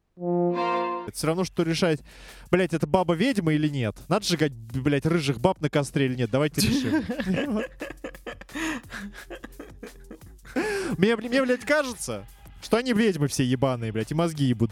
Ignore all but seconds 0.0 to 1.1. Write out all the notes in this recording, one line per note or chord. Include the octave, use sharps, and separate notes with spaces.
F3
A#3 F4 C5 F5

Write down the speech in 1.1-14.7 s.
Это все равно, что решать, блядь, это баба ведьма или нет. Надо сжигать, блядь, рыжих баб на костре или нет. Давайте решим. Мне, мне, блядь, кажется, что они ведьмы все ебаные, блядь, и мозги ебут.